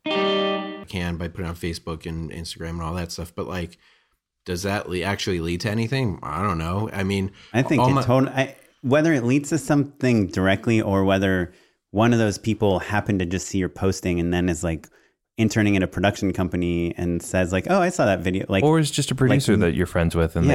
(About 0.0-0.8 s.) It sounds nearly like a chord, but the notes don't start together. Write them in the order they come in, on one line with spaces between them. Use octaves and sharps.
D#4 G4 G3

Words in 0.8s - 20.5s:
can by putting on Facebook and Instagram and all that stuff. But like, does that le- actually lead to anything? I don't know. I mean, I think all it my- tot- I, whether it leads to something directly or whether one of those people happen to just see your posting and then is like interning in a production company and says like, "Oh, I saw that video." Like, or is just a producer like- that you're friends with, and Yeah.